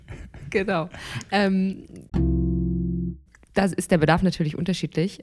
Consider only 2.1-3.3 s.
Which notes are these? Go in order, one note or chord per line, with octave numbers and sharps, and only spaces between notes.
C2 F3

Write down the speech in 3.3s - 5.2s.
da ist der Bedarf natürlich unterschiedlich.